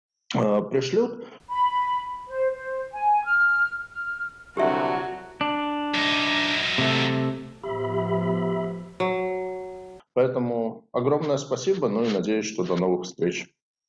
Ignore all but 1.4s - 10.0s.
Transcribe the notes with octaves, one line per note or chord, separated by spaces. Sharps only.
B5
C5
C5
G#5
F6
F6
C2 D3 F#3 F#4 G4 E5
D4
F#2 D#4
C3 A3
A2 F3 B3 G4 E5 B5
F#3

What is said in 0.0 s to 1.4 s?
пришлют.